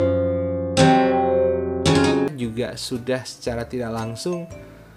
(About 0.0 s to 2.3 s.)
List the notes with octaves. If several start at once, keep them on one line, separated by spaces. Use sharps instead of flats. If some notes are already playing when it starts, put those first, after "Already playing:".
Already playing: F#2 F3
F2 C3 F#3 C4
F2 C#3 F#3 C#4
F4
D#4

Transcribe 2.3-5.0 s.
juga sudah secara tidak langsung